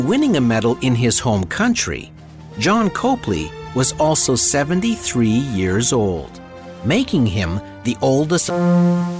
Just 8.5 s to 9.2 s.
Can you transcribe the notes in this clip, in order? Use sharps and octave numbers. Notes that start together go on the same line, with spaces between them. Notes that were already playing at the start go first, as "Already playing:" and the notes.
Already playing: F3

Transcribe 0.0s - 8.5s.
winning a medal in his home country, John Copley was also 73 years old, making him the oldest